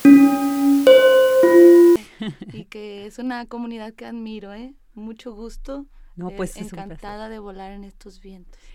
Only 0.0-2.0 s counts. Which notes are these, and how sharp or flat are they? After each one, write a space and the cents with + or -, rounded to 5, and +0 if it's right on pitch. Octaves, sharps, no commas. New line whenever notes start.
C#4 +25
C5 +0
F4 -20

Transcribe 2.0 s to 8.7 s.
y que es una comunidad que admiro, ¿eh? Mucho gusto. No, eh, pues, placer. encantada de volar en estos vientos.